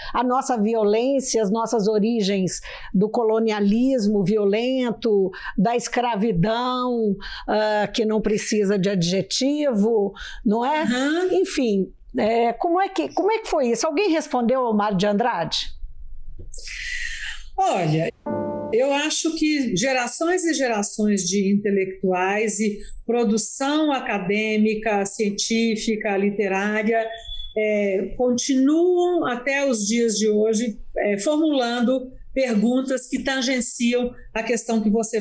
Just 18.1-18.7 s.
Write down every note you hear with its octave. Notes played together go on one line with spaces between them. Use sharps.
G#2 F3 A3 D4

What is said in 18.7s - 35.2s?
eu acho que gerações e gerações de intelectuais e produção acadêmica, científica, literária é, continuam até os dias de hoje é, formulando perguntas que tangenciam a questão que você